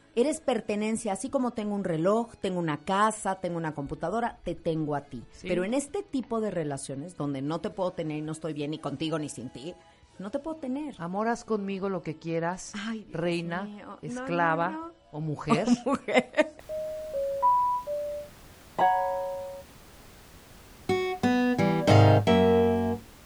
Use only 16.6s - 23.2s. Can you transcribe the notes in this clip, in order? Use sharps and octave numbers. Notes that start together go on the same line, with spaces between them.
D#5
C#5
B5
D5
C#5 F#5 A#5 B5
F#4
B3
E3 G3
G#2 C3 D#3 D#4 E4 F5
F#2 A#3 E5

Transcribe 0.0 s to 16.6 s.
Eres pertenencia, así como tengo un reloj, tengo una casa, tengo una computadora, te tengo a ti. Sí. Pero en este tipo de relaciones, donde no te puedo tener y no estoy bien ni contigo ni sin ti, no te puedo tener. Amor, haz conmigo lo que quieras, Ay, reina, mío. Esclava no, no. o mujer.